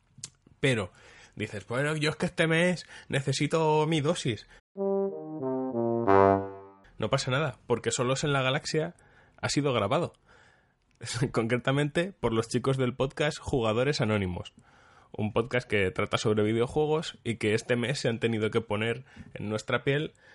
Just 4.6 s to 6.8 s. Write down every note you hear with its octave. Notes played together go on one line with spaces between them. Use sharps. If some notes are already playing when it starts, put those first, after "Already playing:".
G3
D#3
C3
A#2
G2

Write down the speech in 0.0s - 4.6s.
Pero dices, bueno, yo es que este mes necesito mi dosis.